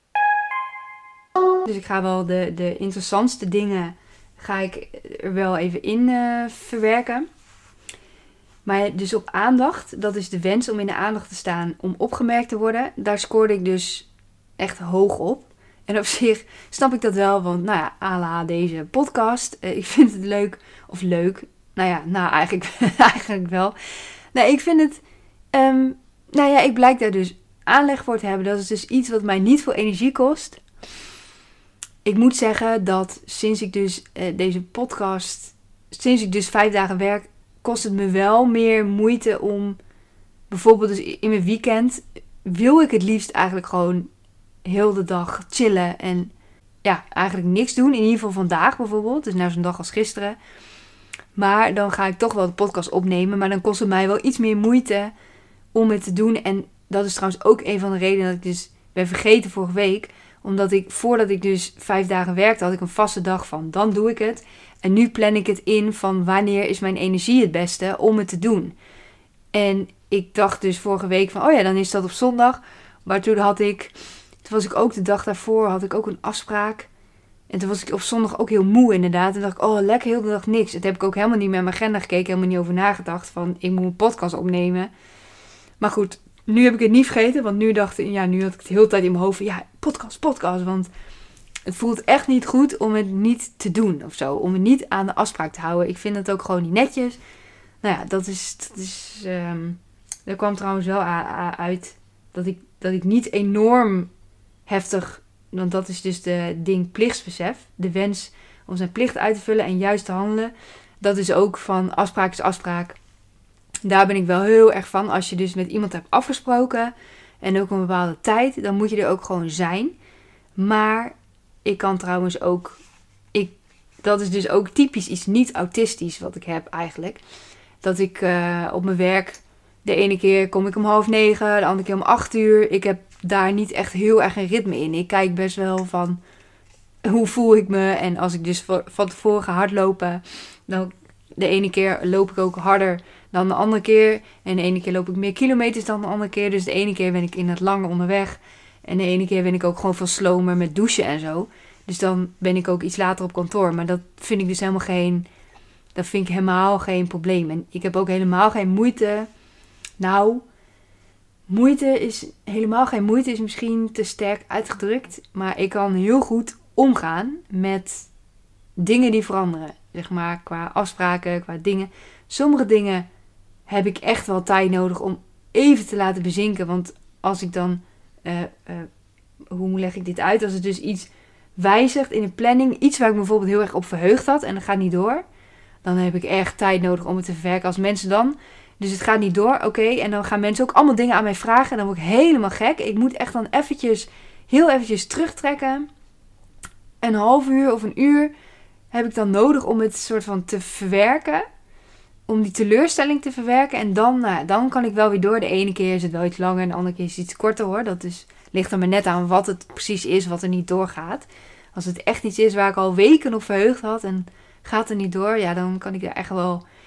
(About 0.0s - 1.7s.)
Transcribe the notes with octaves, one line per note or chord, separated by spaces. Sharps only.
G#5
C6
F#4